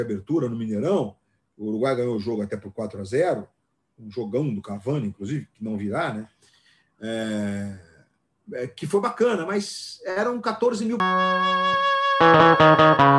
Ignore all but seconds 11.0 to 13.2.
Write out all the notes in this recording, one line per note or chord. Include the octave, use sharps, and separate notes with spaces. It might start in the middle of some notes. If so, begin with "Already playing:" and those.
Already playing: F#3 C#5
E3
D#3
E3
D#3
D#3
C#3 B4